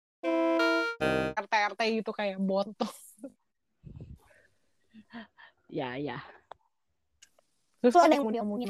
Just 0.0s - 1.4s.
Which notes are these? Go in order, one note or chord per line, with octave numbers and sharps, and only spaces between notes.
C4 E4
A#4
C2 D#3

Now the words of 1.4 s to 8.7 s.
RT RT gitu kayak bot tuh Ya ya. terus ada yang mau diomongin